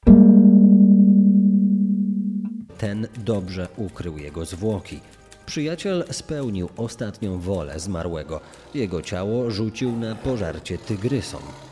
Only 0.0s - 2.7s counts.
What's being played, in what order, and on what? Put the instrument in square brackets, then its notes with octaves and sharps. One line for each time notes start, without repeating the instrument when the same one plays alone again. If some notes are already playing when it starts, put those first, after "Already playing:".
[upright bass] G3 [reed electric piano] G#3 A#3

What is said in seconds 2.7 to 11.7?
ten dobrze ukrył jego zwłoki. Przyjaciel spełnił ostatnią wolę zmarłego. Jego ciało rzucił na pożarcie tygrysom.